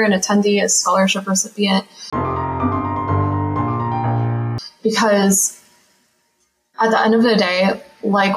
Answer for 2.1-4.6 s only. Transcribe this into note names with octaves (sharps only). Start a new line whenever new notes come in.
F1 F2 C3 C6
D6
A#5
G1 F2 C3 D6
C6
A#5
C6
G1 G2 D3 C6
A#5
A#1 A#2 C6
D6
A#5
G5
A#1 A#2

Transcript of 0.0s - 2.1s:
an attendee a scholarship recipient